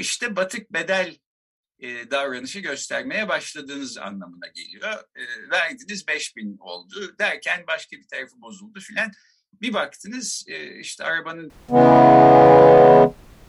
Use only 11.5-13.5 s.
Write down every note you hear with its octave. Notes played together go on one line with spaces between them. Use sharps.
C#3 E3 G#3 B3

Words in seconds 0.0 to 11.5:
işte batık bedel e, davranışı göstermeye başladığınız anlamına geliyor. E, verdiniz 5 bin oldu derken başka bir tarafı bozuldu filan. Bir baktınız e, işte arabanın